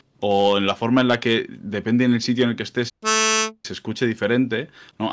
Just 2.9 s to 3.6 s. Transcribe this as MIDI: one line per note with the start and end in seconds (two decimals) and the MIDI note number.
3.05 3.43 57